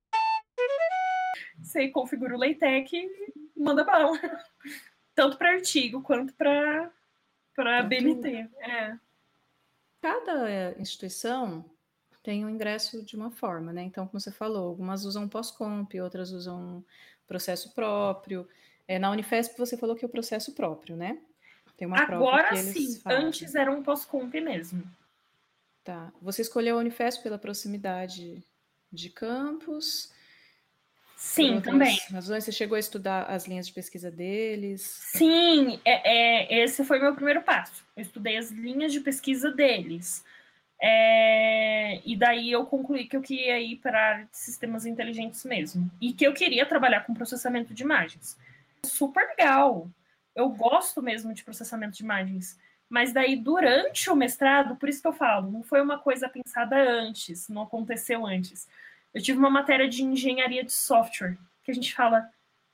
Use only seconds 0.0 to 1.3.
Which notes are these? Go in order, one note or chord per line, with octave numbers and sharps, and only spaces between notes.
A5
B4
C#5
E5
F#5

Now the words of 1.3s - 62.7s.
Você configura o Leitec e manda bala. Tanto para artigo quanto para para BNT. É. Cada instituição tem o um ingresso de uma forma, né? Então, como você falou, algumas usam pós-comp, outras usam processo próprio. É, na Unifesp você falou que é o processo próprio, né? Tem uma Agora sim, antes era um pós-comp mesmo. Tá. Você escolheu a Unifesp pela proximidade de campus? Sim, também. Razões, você chegou a estudar as linhas de pesquisa deles? Sim, é, é, esse foi meu primeiro passo. Eu estudei as linhas de pesquisa deles. É, e daí eu concluí que eu queria ir para a área de sistemas inteligentes mesmo. E que eu queria trabalhar com processamento de imagens. Super legal. Eu gosto mesmo de processamento de imagens. Mas daí, durante o mestrado, por isso que eu falo, não foi uma coisa pensada antes, não aconteceu antes. Eu tive uma matéria de engenharia de software, que a gente fala,